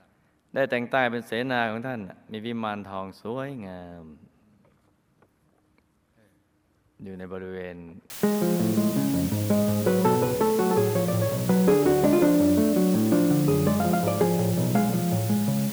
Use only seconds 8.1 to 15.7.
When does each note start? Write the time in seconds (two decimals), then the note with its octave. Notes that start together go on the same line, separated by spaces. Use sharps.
8.23 G#3
8.42 F3
8.60 A2
8.77 G#3
8.96 C#3
9.14 F2
9.32 G#2
9.50 G#3
9.68 G#2
9.86 F#3 B4
10.05 B2 A4
10.22 C#2 B4
10.41 A3 A4
10.59 F#3 F#4
10.71 A4
10.77 A2 G#4
10.95 F3 C#5
11.08 A2 D5
11.22 C#5
11.32 B1
11.49 F#3 B4
11.67 D3 G#4
11.85 D2 F#4
12.03 G#3 D4
12.13 F4
12.22 F3 D4
12.40 F#2
12.57 A3
12.76 F#3
12.94 A2
13.12 F3 D4
13.30 D3
13.48 F#2 G#4
13.67 G#3 D5
13.80 F5
13.85 F3
13.93 F5
14.03 G#2 D5
14.21 F3 G#4
14.39 A2
14.57 B1
14.75 G#3 F5
14.93 F3
15.12 A2
15.29 G#3
15.48 C#3